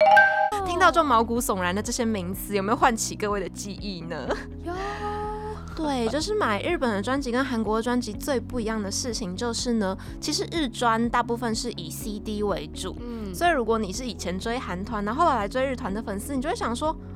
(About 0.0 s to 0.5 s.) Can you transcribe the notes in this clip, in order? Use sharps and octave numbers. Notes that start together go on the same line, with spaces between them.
D#5
G5
G#5
G6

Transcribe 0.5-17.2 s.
听到就毛骨悚然的这些名词，有没有唤起各位的记忆呢？有。对，就是买日本的专辑跟韩国的专辑最不一样的事情就是呢，其实日专大部分是以 CD 为主，嗯，所以如果你是以前追韩团，然后后来追日团的粉丝，你就会想说。